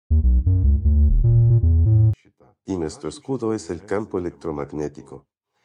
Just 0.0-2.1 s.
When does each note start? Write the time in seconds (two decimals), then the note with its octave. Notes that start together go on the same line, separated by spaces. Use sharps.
0.10 D#2
0.23 B1
0.46 F#2
0.64 C#2
0.84 D2
1.09 D#1
1.24 A#2
1.50 A#2
1.63 E2
1.86 A2